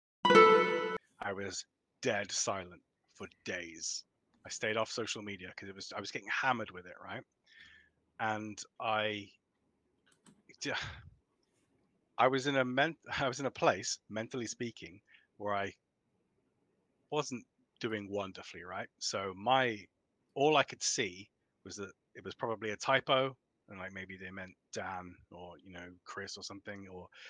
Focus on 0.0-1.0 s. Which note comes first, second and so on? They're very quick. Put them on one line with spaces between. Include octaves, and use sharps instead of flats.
B5 B4 A4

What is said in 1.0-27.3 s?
I was dead silent for days. I stayed off social media because it was I was getting hammered with it, right, and I I was in a I was in a place, mentally speaking, where I wasn't doing wonderfully, right? So my all I could see was that it was probably a typo, and like maybe they meant Dan or you know Chris or something, or